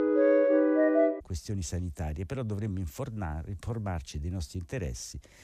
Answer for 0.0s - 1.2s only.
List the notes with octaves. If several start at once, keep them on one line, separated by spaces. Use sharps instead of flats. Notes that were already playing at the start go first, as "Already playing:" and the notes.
Already playing: D#4 G#4 B4
C#5
D#4 G4 B4
D#5
E5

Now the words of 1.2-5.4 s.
questioni sanitarie, però dovremmo informarci dei nostri interessi